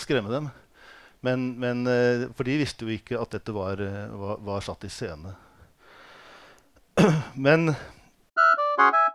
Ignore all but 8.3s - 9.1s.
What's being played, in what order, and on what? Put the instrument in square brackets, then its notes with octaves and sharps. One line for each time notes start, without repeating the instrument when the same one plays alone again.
[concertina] E5 F6 F#6
D5
C#4 F#4 G#4 C#5 F#5 C6
E5 G#5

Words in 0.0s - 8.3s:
skremme dem. Men, men, uh, for de visste jo ikke at dette var, uh, var, var satt i scene. Men